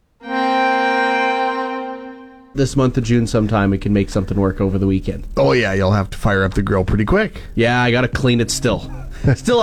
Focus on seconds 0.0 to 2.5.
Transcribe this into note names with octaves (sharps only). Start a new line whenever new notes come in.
A#3 C4 G5